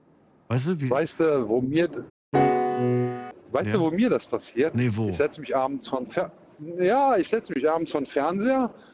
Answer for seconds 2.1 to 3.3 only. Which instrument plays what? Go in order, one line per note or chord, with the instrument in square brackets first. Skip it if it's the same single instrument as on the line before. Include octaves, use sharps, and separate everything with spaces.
[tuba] C#3 [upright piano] G#3 B3 F#4
[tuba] B2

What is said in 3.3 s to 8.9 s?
weißt Ja. du, wo mir das passiert? Nee, wo? Ich setze mich abends von Fer ja, ich setze mich abends von Fernseher,